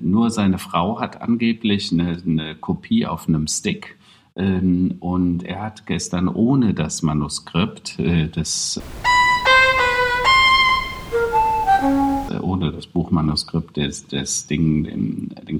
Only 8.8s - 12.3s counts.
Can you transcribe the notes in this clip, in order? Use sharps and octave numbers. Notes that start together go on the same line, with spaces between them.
B5
C5
B4
C6
A#4
A5
G5
C#4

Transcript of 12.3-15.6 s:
äh, ohne das Buchmanuskript das, das Ding, den, den